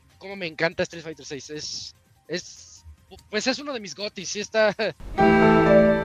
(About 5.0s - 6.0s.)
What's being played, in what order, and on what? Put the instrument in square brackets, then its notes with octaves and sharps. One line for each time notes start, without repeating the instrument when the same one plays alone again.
[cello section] E3 A3 E4 [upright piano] G4
[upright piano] A4
D5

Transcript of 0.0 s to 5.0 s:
como me encanta Street Fighter 6, es, es pues es uno de mis gotis, sí está,